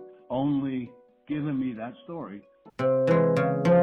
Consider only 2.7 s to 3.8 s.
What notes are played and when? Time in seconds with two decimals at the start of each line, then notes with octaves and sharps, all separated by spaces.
2.79 C3
3.07 E3 G#3
3.36 C#3
3.65 F3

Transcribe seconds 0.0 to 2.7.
only giving me that story